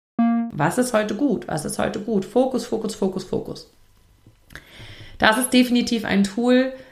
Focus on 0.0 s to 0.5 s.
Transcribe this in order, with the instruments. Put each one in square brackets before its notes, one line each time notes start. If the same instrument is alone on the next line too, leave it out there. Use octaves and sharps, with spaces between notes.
[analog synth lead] A#3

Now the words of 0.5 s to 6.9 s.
Was ist heute gut? Was ist heute gut? Fokus, Fokus, Fokus, Fokus. Das ist definitiv ein Tool,